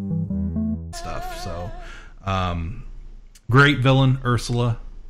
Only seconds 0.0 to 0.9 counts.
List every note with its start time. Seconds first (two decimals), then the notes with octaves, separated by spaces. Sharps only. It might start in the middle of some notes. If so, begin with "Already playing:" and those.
Already playing: G2
0.11 E3
0.30 E2 G3
0.56 A3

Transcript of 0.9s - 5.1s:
stuff. So, um, great villain Ursula,